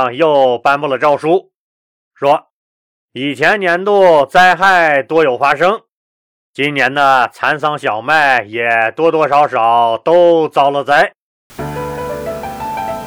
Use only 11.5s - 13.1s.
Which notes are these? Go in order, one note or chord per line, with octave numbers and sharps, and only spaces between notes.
D2 D3 A3
B4
B4
D5
E5
G5
A5
G5
E5